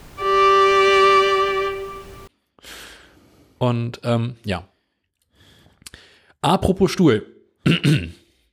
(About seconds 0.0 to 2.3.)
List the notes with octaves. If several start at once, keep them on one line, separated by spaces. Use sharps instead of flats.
G4 D5